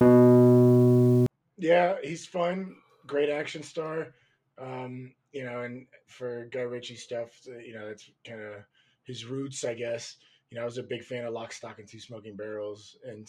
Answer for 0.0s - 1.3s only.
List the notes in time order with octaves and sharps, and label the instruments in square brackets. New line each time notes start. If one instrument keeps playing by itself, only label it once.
[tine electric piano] B2